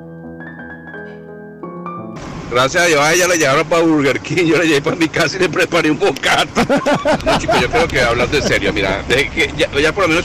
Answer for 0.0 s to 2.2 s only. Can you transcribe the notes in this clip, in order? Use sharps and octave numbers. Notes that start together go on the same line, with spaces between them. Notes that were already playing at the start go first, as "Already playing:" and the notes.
Already playing: E2 E3 G6
E2
G#6
A6
E2 G6
G#6
G#6
G#3 G6
G#3
F3 C#6
D6
A2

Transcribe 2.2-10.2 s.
Gracias a Dios a ella le llevaron para Burger King, yo le llevé para mi casa y le preparé un bocata. No, chicos, yo creo que hablando en serio, mira, que ya, ya por lo menos